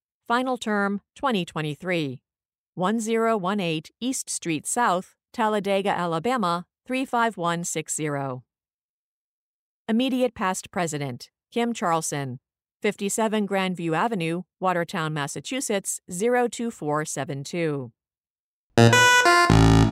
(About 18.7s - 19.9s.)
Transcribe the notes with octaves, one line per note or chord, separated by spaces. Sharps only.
A#2
B4
F4
A1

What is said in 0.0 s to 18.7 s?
final term 2023. 1018 East Street South, Talladega, Alabama 35160. Immediate past president Kim Charlson, 57 Grandview Avenue, Watertown, Massachusetts 02472.